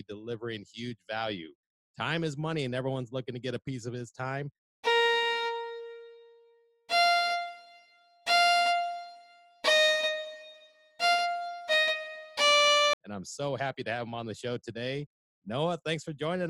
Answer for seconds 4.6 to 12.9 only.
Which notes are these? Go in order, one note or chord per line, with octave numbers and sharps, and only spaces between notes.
A#4
F5
F5
D#5
F5
D#5
D5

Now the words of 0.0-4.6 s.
delivering huge value. Time is money, and everyone's looking to get a piece of his time.